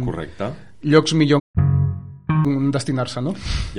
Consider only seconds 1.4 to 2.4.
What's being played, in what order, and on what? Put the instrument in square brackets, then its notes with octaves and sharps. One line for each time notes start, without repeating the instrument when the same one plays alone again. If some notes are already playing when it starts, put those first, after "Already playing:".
[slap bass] F#2 C#3
D#3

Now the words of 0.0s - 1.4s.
Correcte. llocs millor